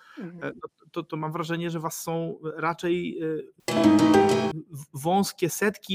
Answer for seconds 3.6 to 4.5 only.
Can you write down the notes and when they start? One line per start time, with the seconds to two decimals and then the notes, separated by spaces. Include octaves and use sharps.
3.68 E3 A3
3.76 E4
3.83 G#2 D#4
3.99 E3 A3 D#4
4.14 G#2 G4
4.29 E3 A3